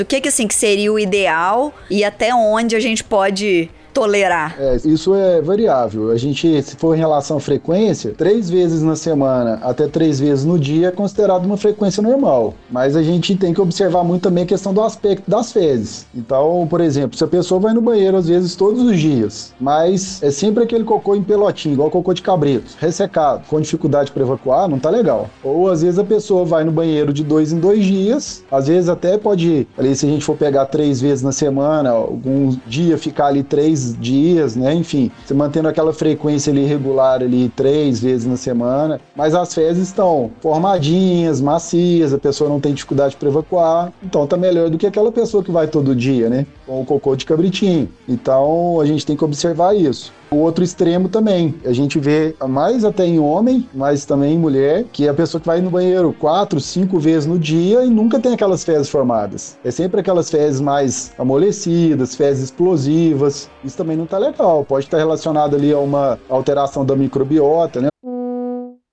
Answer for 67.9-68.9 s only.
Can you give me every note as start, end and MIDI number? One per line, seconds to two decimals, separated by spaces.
68.05 68.72 59